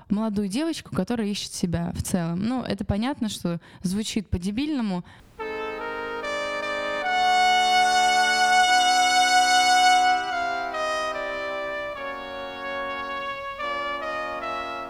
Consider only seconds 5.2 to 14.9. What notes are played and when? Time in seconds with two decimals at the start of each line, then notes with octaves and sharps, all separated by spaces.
5.38 G#3 C4 D#4 A4
5.79 A#4
6.20 D5
6.62 D5
7.02 A3 D4 F#4 F#5
8.67 C4 E4 G4
10.30 C4 E4 G4 F5
10.72 D#5
11.13 D5
11.95 A#3 C#4 F#4 C#5
13.59 A#3 C#4 F4 D5
14.00 D#5
14.41 E5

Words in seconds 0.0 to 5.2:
молодую девочку, которая ищет себя в целом. Ну, это понятно, что звучит по-дебильному,